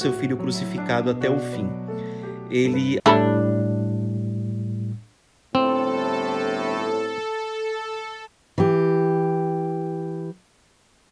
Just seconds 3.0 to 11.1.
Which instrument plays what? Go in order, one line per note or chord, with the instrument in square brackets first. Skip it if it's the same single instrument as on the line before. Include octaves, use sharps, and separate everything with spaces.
[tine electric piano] A2 G3 [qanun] D4 [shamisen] E4 A4 B5
[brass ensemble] G1 A2 [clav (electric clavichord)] C4 [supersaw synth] A4
[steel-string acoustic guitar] E3 G4